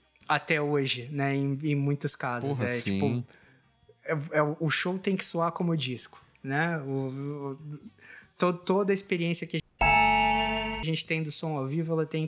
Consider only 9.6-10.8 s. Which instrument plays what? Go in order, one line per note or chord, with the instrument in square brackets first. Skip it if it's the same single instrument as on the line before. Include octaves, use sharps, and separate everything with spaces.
[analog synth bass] G1 [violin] A3 F7 [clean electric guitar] E5 G#5 [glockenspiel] A#5 C#7 E7